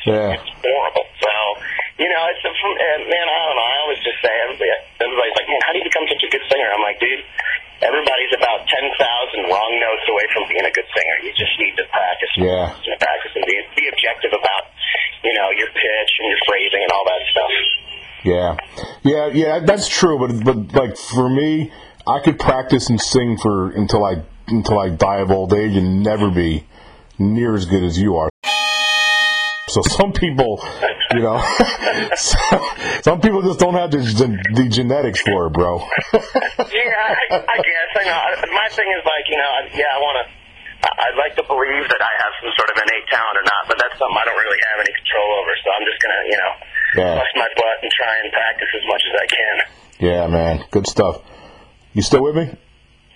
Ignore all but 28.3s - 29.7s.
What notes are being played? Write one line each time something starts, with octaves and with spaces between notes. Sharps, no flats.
D#5 G#5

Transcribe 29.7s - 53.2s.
So some people, you know, some, people just don't have the, the genetics for it, bro. yeah, I, I guess. I know. My thing is like, you know, I, yeah, I want to. I'd like to believe that I have some sort of innate talent or not, but that's something I don't really have any control over. So I'm just gonna, you know, Yeah. bust my butt and try and practice as much as I can. yeah, man, good stuff. You still with me?